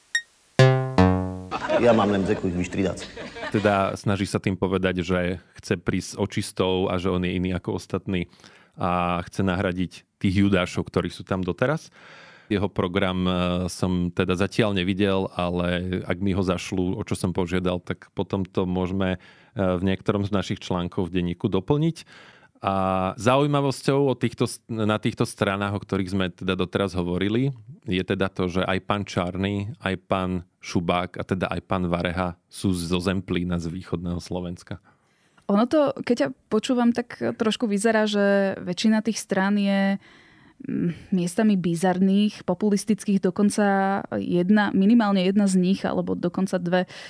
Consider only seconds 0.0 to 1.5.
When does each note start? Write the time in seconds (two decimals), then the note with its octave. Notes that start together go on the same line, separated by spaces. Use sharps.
0.15 A#6
0.59 C3
0.98 F#2